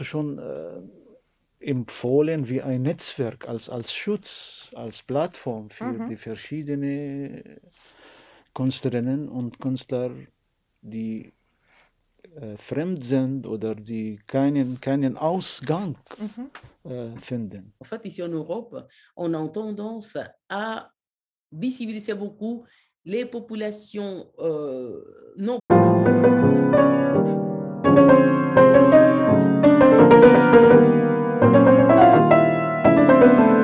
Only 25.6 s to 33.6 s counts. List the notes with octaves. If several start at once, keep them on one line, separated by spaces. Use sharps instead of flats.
A2 E3 F3 G3 A#3 F4
B3 B4
B3 B4
C#3 F3 G#3
D5
C#4 C#5
D#3 G3 A#3
D3 F3 G#3 C#4 C#5
C#4 C#5
C4 C5
C3 F3 G#3 C4 C5
C#4 C#5
D#4 D#5
C#3 F#3 A3
D4 D5
C4 C5
A4
D3 F3 A#3 A#4
A#3 A#4
B3 B4
B3 B4
A#3 A#4
A#4
D#3 G3 A#3 B3 B4
A#2 F#3 A#3 C4 C5
C#4 C#5
C4 C5
C#4 C#5
E4 E5
F#5
F4 F5
D#3 G3 A#3 F4 F5
E4 E5
C#3 F3 A3 E4 E5
D4 D5
C4 C5
B3 B4
A3 A4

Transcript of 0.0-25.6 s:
schon äh, empfohlen wie ein Netzwerk als, als Schutz, als Plattform für mhm. die verschiedenen Künstlerinnen und Künstler, die äh, fremd sind oder die keinen, keinen Ausgang Mhm. äh, finden. En fait, ici en Europe, on a tendance à visibiliser beaucoup les populations euh, non